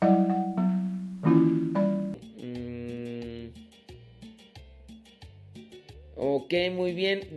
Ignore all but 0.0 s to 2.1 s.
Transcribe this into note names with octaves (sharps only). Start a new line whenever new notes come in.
F#3 G3 E4 D5 D#5 F#5
F#5
F#3 B3
D#3 E3 A#3 C#4 E4 F4
G3 D5 B5